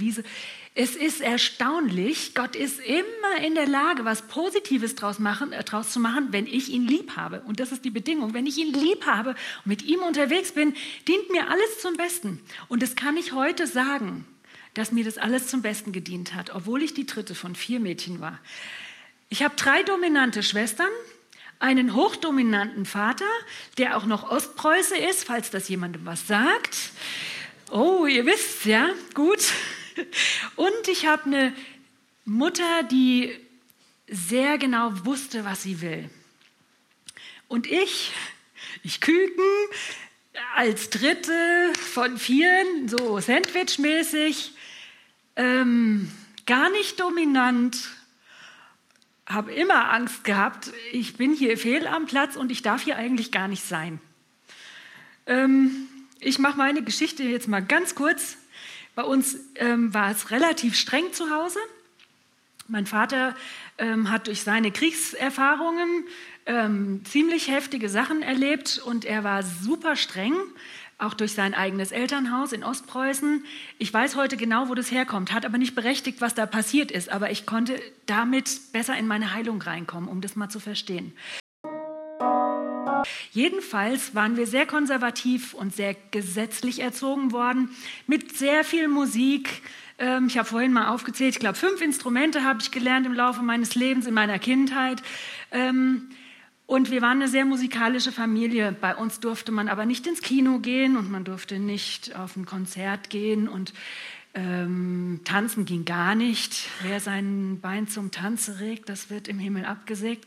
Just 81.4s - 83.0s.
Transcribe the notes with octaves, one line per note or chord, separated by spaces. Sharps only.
D#4
B3 D4 C#5 D#5
C#4 G5